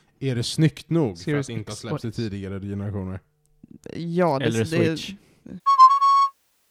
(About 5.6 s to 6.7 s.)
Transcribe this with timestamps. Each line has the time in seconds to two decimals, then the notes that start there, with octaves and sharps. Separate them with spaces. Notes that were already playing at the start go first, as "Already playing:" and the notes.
5.66 C#6
5.78 C6
5.89 C#6
6.00 C#6